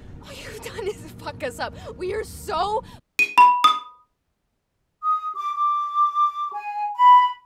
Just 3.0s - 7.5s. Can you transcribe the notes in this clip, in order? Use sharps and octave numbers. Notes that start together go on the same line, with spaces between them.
D#7
B5
D#6
D#6
D6
D6
G#5
B5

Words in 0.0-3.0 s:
All you've done is fuck us up. We are so